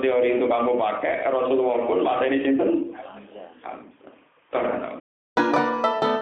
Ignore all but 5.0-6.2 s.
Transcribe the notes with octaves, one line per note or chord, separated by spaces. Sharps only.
A#3 D4 F4 B4 G#5
A#3 B4 D5 F#5
A4 E5
A3 B3 A4 D5